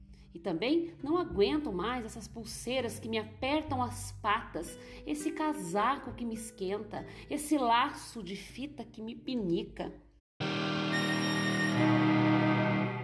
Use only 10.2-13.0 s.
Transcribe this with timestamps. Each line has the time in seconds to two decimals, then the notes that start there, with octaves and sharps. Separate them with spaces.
10.41 D#3 G3
10.93 A#6
11.76 B2 D#4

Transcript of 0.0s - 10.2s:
E também não aguento mais essas pulseiras que me apertam as patas, esse casaco que me esquenta, esse laço de fita que me pinica,